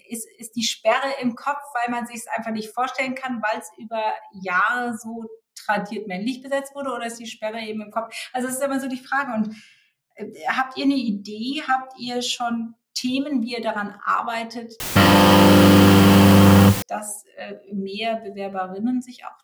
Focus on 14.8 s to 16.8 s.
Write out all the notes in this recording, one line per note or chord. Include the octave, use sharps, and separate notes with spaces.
G2 F3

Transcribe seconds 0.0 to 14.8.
ist, ist die Sperre im Kopf, weil man sich es einfach nicht vorstellen kann, weil es über Jahre so tradiert männlich besetzt wurde, oder ist die Sperre eben im Kopf? Also es ist immer so die Frage. Und äh, habt ihr eine Idee? Habt ihr schon Themen, wie ihr daran arbeitet,